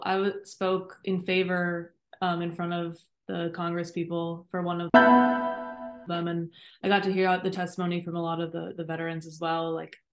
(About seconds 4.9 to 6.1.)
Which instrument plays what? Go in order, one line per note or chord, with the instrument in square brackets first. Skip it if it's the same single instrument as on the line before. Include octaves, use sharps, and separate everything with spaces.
[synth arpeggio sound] B3 E5 F#5 A5 B5 G6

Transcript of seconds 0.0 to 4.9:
I w- spoke in favor um, in front of the Congress people for one of